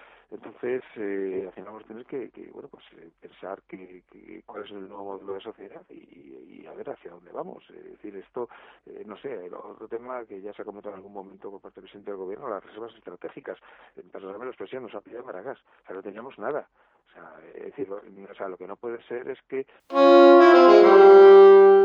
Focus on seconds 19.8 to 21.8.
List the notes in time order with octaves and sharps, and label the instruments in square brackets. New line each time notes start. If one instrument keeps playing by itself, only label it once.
[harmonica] C#4 [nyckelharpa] F4
[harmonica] E4
C4
G#3
[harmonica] G3 [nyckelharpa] G4